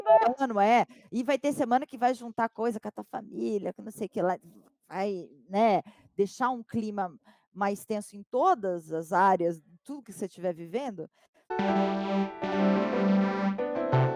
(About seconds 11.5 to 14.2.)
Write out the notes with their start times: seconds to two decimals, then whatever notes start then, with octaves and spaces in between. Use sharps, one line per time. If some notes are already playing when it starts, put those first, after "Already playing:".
Already playing: F#4 A4
11.59 G3
11.68 E4 G4
11.75 G3
12.42 G3 D4 F#4
12.52 D4
12.59 C4 E4
12.75 A3 C4
12.93 B3 D4
13.58 B3 D4
13.75 C4 E4
13.92 C3 F#4 A4